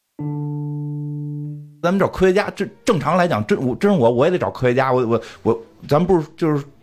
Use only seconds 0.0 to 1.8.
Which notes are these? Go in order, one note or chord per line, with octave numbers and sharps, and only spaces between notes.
D3 D4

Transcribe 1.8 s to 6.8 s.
咱们找科学家。这正常来讲，真我真是我我也得找科学家。我我我，咱们不是就是。